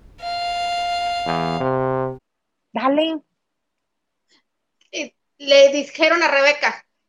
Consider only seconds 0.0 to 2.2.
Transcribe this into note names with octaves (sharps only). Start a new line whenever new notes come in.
F5
E2
C3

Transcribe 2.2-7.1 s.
Dale le dijeron a Rebeca,